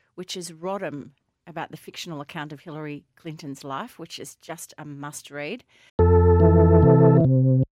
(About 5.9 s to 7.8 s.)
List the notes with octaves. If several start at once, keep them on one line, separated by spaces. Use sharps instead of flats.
F2 A4
E3
C3
C3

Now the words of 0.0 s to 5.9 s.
which is Rodham, about the fictional account of Hillary Clinton's life, which is just a must read.